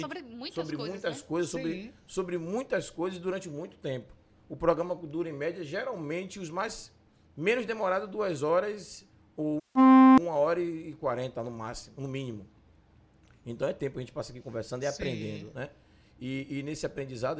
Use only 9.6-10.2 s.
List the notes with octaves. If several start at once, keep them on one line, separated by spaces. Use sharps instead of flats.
C4